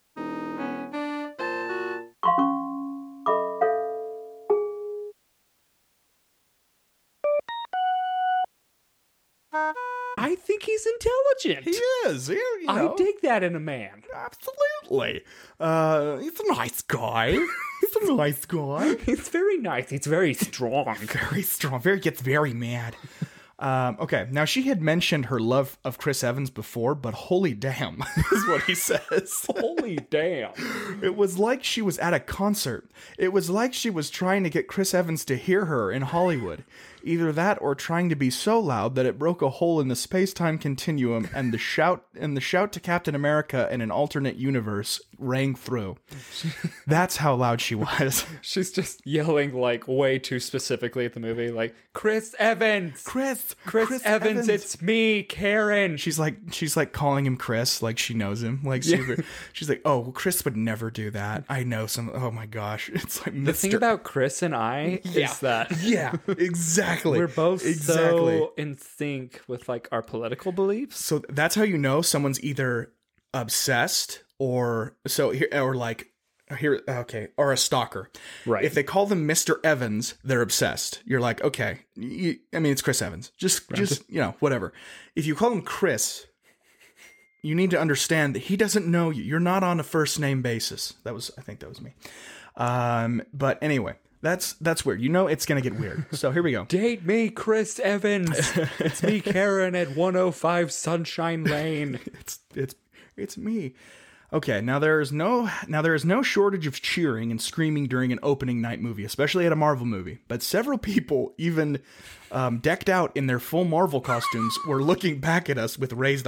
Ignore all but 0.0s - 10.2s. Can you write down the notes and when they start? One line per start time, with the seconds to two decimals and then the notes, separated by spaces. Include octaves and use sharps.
0.17 E1 D#4
0.57 B3 C#4
0.93 D4 D5
1.39 A#2 C5 A5
1.69 F#4
2.23 F5 C6 C#6
2.38 C#4 C#6
3.26 A4 D#5 E5 B5 D6
3.61 A4 C#5 E5 F5
4.50 G#4 G#5
7.24 D5
7.49 A#5
7.73 F#5
9.53 D#4
9.75 B4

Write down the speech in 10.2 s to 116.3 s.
I think he's intelligent. he is. You, you know. I dig that in a man. Absolutely. Uh, he's a nice guy. he's a nice guy. He's very nice. He's very strong. Very strong. Very gets very mad. Um, okay, now she had mentioned her love of Chris Evans before, but holy damn, is what he says. Holy damn. It was like she was at a concert. It was like she was trying to get Chris Evans to hear her in Hollywood. Either that or trying to be so loud that it broke a hole in the space-time continuum and the shout and the shout to Captain America in an alternate universe rang through. That's how loud she was. She's just yelling like way too specifically at the movie, like Chris Evans, Chris, Chris, Evans, it's me, Karen. she's like she's like calling him Chris, like she knows him. Like super, she's like, oh, Chris would never do that. I know some. Oh my gosh, it's like the thing about Chris and I is that yeah, exactly. We're both exactly. so in sync with like our political beliefs. so that's how you know someone's either obsessed or so here or like here okay or a stalker. Right. if they call them mr evans they're obsessed. You're like okay you, i mean it's chris evans. Just just you know whatever. If you call him chris you need to understand that he doesn't know you. You're not on a first name basis. That was i think that was me. Um but anyway that's that's weird you know it's gonna get weird so here we go Date me, Chris Evans. it's me, Karen, at 105 Sunshine Lane. it's it's it's me. Okay, now there is no now there is no shortage of cheering and screaming during an opening night movie, especially at a Marvel movie. But several people, even um, decked out in their full Marvel costumes, were looking back at us with raised